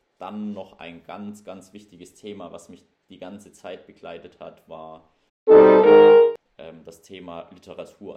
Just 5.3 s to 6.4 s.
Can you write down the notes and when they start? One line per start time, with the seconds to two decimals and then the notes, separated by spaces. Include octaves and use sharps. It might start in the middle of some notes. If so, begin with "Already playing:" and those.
5.47 B2 G3 C4 D#4 A4
5.82 G#2 D#3 G#3 A#4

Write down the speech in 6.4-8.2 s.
ähm, das Thema Literatur,